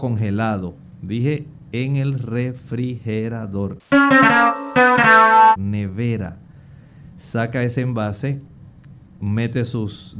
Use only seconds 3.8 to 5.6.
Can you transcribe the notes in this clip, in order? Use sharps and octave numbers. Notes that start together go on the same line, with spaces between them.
C#4
C4
A3
A#3
B3
A#3
A3